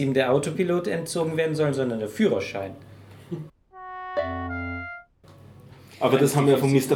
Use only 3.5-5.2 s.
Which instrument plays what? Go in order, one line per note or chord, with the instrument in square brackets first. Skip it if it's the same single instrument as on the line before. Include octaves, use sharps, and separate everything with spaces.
[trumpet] F#4
[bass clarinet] F2 [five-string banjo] D5 E5
[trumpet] F5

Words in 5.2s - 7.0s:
Aber das haben wir von Mr.